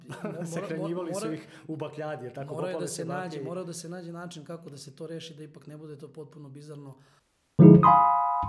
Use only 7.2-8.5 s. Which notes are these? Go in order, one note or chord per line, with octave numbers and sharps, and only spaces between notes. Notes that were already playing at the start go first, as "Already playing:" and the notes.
D3 F3 G#3 D#4 E4 G#4
F5 G#5 B5 C6 D#6